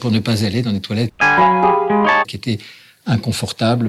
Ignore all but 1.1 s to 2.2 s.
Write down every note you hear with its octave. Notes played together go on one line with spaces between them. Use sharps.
D3 G3 G#5
F#3 F5 G#5 B5
G4 G#4
G#3
D#4 C#5 A5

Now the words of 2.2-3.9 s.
qui étaient inconfortables,